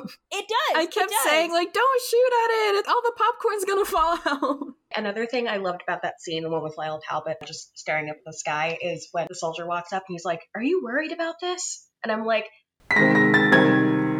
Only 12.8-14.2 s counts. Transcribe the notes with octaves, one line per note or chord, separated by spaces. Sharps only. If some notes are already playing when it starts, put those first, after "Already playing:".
B6
C3 D#3 G#3 A#6
A#6
A6
C3 D#3 G3 G#6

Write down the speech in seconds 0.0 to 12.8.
It does. I kept does. saying like, "Don't shoot at it! All the popcorn's gonna fall out." Another thing I loved about that scene, the one with Lyle Talbot just staring up at the sky, is when the soldier walks up and he's like, "Are you worried about this?" And I'm like,